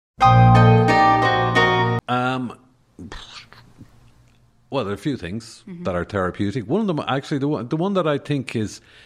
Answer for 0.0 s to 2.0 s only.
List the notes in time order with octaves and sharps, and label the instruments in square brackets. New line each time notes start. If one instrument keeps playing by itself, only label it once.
[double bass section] A#1 A#2 [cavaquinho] C5 G5 C6 D#6
[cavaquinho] A4 D#5 G5
D#4 G4 D5
[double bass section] A#1 A#2 [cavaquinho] F#4 C5 D#5
[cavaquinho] F#4 A#4 D#5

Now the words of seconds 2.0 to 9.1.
Um, well, there are a few things that are therapeutic. One of them, actually, the one, the one that I think is,